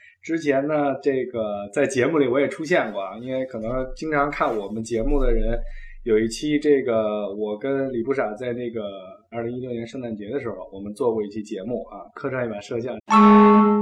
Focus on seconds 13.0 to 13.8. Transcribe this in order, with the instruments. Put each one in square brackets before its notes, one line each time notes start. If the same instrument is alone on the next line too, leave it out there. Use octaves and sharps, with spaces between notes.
[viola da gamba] G#3 [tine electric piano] A5 C#6 E6